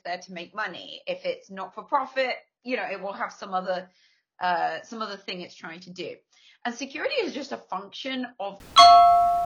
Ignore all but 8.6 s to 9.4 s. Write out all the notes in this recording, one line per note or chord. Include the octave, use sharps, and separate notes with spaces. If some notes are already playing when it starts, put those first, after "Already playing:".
F5 C#6 E6